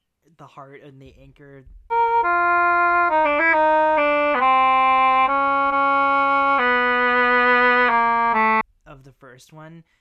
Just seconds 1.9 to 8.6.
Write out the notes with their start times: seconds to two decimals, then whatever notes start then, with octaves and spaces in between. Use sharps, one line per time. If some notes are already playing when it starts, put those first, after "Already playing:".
Already playing: A#4
2.24 F4
3.10 D#4
3.25 D4
3.40 E4
3.54 D#4
3.97 D4
4.35 B3
4.41 C4
5.28 C#4
5.71 C#4
6.59 B3
7.89 A#3
8.34 A3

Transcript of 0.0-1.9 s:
the heart and the anchor